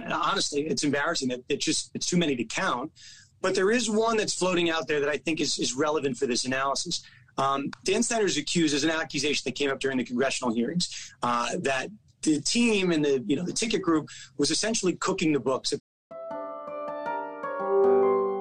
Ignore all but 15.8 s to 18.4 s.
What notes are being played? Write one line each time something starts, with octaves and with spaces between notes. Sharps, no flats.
E5
D4
D5
A5
A#4
C#5
G3
B2
C6